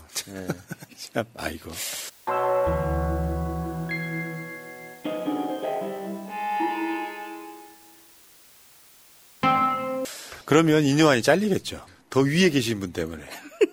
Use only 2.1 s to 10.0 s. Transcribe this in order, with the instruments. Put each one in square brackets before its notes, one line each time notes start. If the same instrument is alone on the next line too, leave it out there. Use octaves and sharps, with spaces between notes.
[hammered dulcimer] B2 F#3 [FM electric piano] A5 C6 E6
[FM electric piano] D2 [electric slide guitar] E3
[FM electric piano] G#6 C7
[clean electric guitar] D#4 B4 C5 D#5
C#4 D4 F#4 G#4 A4 D5
C5
G#4 D#5 E5 G5
G3 E4
[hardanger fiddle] G#3 A4
[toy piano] E4 F4
[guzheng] C4